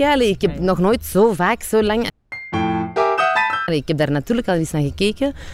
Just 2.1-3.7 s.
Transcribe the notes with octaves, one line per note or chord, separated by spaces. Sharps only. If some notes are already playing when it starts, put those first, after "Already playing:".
C7
F2 A2 G5
G4 A#4 E5 G#5 D6
E5 F#5 D#6 G6 E7
A5 B5 A6 B6 D#7
E6 G6